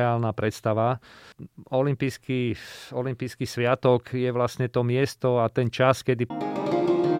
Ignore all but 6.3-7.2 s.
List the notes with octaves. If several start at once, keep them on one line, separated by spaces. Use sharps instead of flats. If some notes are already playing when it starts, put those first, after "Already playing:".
Already playing: D#3 A#3 C4
G#3
G3
G3
F3
F3
D#3